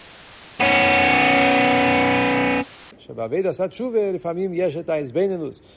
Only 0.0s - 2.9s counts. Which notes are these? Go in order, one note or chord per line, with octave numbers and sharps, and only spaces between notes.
B3 C#4